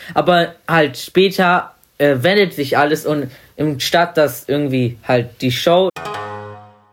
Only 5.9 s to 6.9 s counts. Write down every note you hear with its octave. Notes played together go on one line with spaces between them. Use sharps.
E2
G#3
G#2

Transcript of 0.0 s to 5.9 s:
aber halt später äh, wendet sich alles und im Stadt, dass irgendwie halt die Show